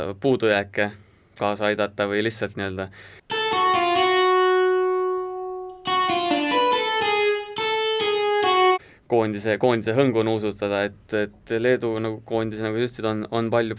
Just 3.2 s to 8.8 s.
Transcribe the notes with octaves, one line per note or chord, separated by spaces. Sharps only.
A4
F#4
F4
F#4
F#4
F4
D4
B4
A4
G#4
A4
G#4
F#4